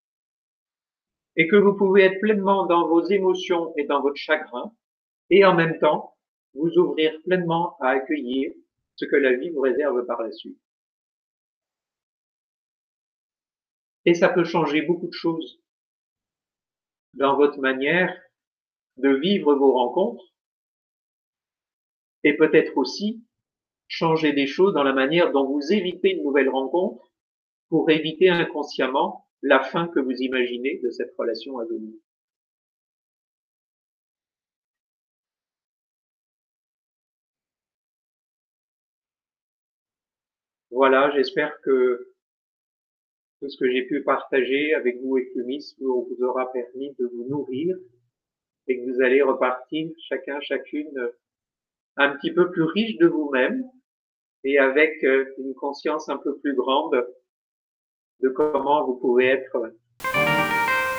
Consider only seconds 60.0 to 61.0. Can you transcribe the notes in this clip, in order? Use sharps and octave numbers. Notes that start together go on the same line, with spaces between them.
C5
D#2 D3 G3 D5
A#4
G4
A#4
C5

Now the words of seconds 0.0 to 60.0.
Et que vous pouvez être pleinement dans vos émotions et dans votre chagrin et en même temps vous ouvrir pleinement à accueillir ce que la vie vous réserve par la suite. Et ça peut changer beaucoup de choses dans votre manière de vivre vos rencontres et peut-être aussi changer des choses dans la manière dont vous évitez une nouvelle rencontre pour éviter inconsciemment la fin que vous imaginez de cette relation à venir. Voilà, j'espère que tout ce que j'ai pu partager avec vous et Clumis vous aura permis de vous nourrir et que vous allez repartir chacun, chacune un petit peu plus riche de vous-même et avec euh, une conscience un peu plus grande de comment vous pouvez être